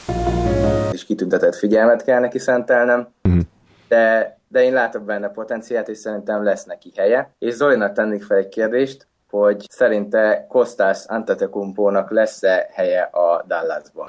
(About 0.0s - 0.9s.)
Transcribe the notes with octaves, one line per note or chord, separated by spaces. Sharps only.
A#1 F4
A#1 F4
G#2 C#4
G#2 D#4